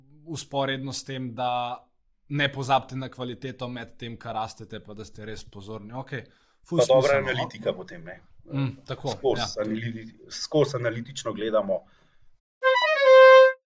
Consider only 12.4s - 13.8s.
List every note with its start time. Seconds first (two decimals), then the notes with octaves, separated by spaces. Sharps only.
12.64 C5
12.74 B5
12.85 D#5
12.95 C#5
13.06 C5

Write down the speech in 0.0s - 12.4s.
usporedno s tem, da ne pozabite na kvaliteto med tem, kar rastete, pa da ste res pozorni. Okay. Pa dobra analitika potem. Mm, tako. Skozi ja. analiti, skos analitično gledamo. Eh,